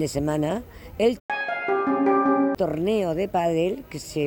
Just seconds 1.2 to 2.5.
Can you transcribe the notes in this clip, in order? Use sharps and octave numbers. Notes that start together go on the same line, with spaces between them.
G#5
F5
G4
C#4
G4
C#4